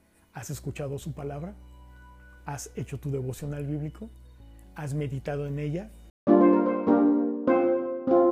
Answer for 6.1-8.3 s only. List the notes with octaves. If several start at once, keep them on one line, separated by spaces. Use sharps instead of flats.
G3 A#3 D4 F4 D5
C5
A#4
C5
A#3 D4 G4 A#4
C4 F4 C5
C4 F4